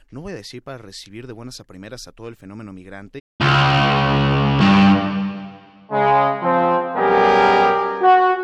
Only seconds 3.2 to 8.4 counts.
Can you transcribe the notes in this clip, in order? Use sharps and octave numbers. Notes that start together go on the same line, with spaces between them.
C#2
G2
C#3 G#3
F3 C4
F#2 B2 G3 G4 G#4 A#4
F#4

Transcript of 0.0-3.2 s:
no voy a decir para recibir de buenas a primeras a todo el fenómeno migrante